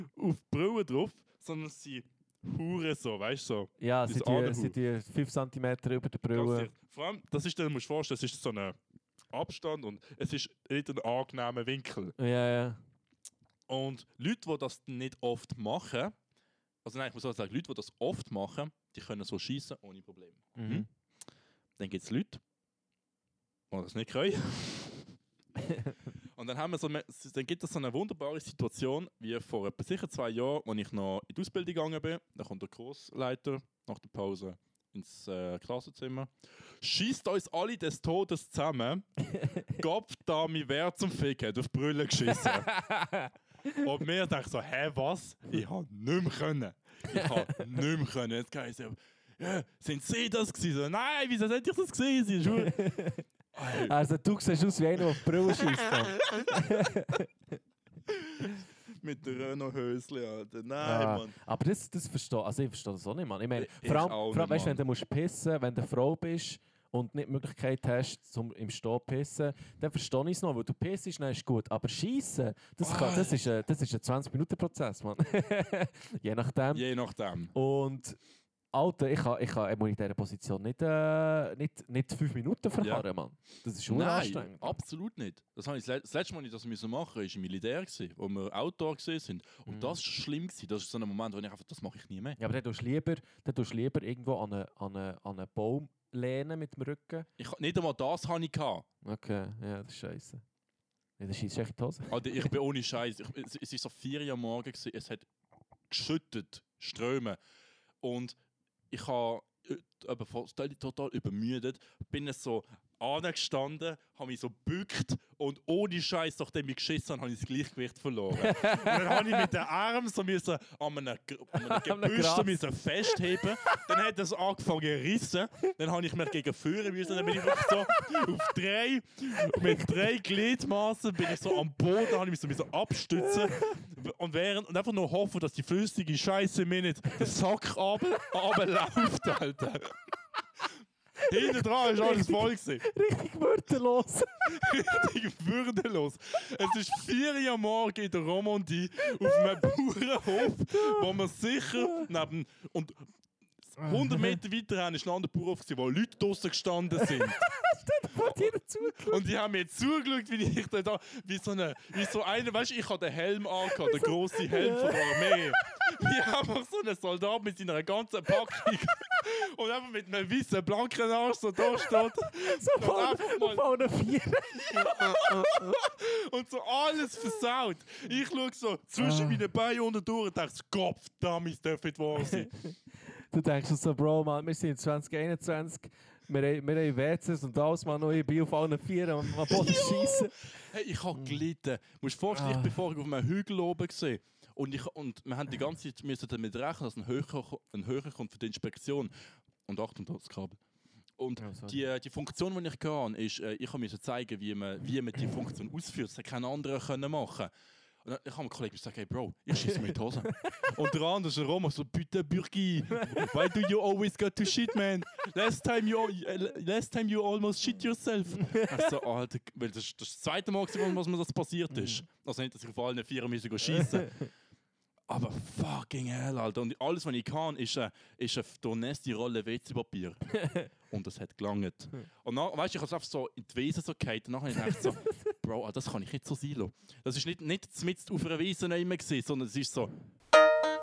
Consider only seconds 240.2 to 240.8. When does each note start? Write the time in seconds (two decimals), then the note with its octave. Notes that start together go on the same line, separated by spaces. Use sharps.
240.33 D#3 A#4 D#5
240.63 D#4